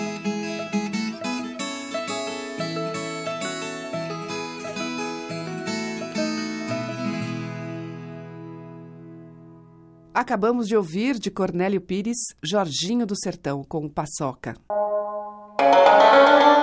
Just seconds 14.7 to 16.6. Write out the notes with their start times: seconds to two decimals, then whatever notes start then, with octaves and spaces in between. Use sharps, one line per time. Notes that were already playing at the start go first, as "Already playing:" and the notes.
Already playing: G#3
15.59 C#3
15.73 F#3
15.86 G#3
16.00 A3
16.13 C#4
16.27 D4
16.40 D4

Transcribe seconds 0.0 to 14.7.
Acabamos de ouvir de Cornélio Pires, Jorginho do Sertão, com Paçoca.